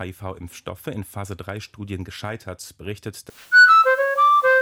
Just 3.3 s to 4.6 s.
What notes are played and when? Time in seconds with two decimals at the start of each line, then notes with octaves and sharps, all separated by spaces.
3.53 F#6
3.68 E6
3.85 C5
3.97 C#5
4.17 D6
4.43 C5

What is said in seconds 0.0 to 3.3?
HIV-Impfstoffe in Phase 3 Studien gescheitert, berichtet